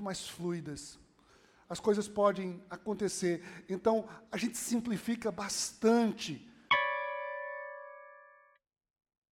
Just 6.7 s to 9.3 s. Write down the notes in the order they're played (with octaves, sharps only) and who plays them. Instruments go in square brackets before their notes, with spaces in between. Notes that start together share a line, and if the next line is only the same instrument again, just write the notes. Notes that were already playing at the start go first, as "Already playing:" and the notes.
[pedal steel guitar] C#5 D5 B5 C#6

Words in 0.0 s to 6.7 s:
mais fluidas. As coisas podem acontecer. Então, a gente simplifica bastante